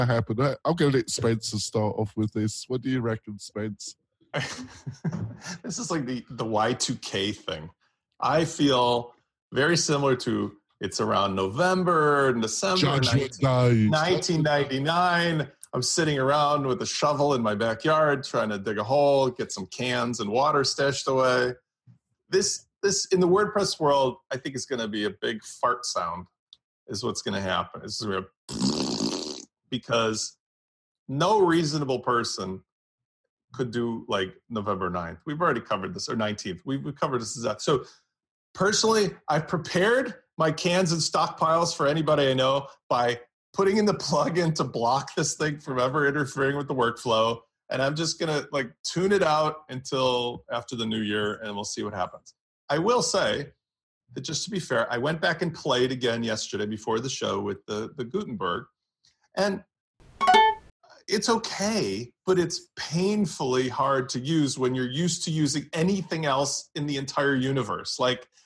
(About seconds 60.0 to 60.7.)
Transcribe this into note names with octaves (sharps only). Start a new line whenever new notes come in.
C#6
F#5
A4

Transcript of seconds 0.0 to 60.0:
to happen? Uh, I'm going to let Spencer start off with this. What do you reckon, Spence? this is like the, the Y2K thing. I feel very similar to it's around November, December 19, 1999. I'm sitting around with a shovel in my backyard trying to dig a hole, get some cans and water stashed away. This this in the WordPress world, I think is going to be a big fart sound. Is what's going to happen. It's going to because no reasonable person could do like November 9th. We've already covered this, or 19th. We've covered this. That. So personally, I've prepared my cans and stockpiles for anybody I know by putting in the plugin to block this thing from ever interfering with the workflow. And I'm just gonna like tune it out until after the new year, and we'll see what happens. I will say that just to be fair, I went back and played again yesterday before the show with the the Gutenberg, and